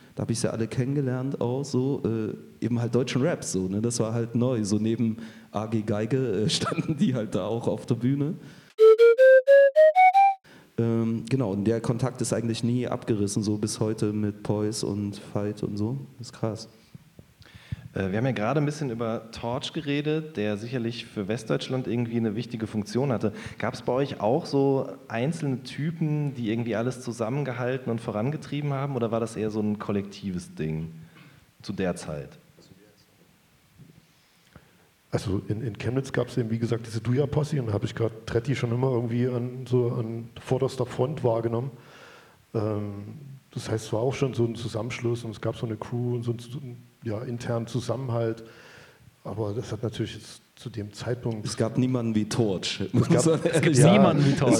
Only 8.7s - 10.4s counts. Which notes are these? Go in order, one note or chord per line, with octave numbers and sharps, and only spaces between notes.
A4
A#4
C5
C#5
D#5
F#5
G5